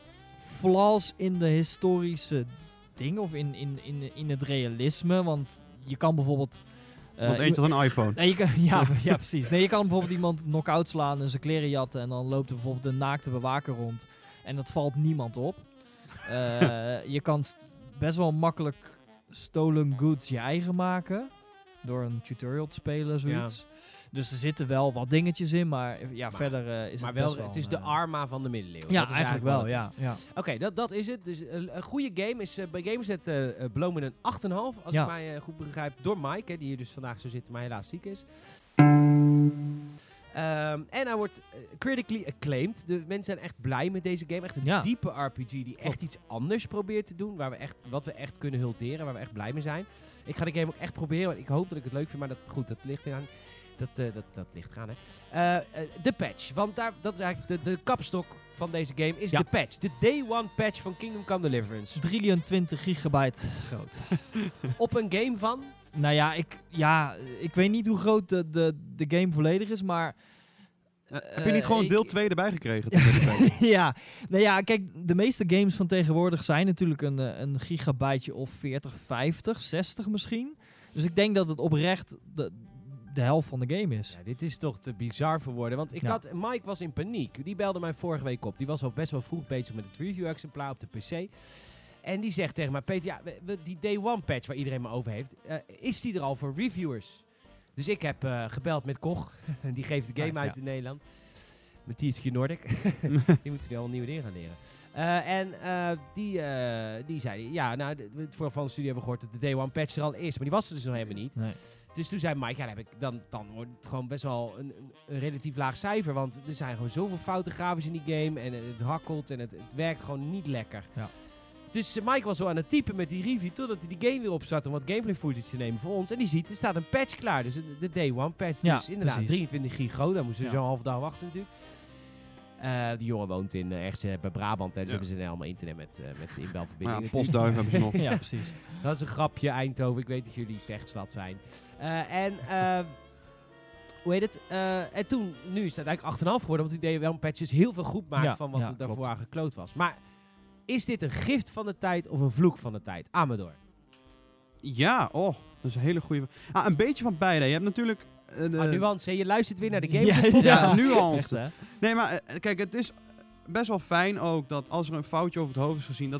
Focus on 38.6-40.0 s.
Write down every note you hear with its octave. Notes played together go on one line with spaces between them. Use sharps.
D3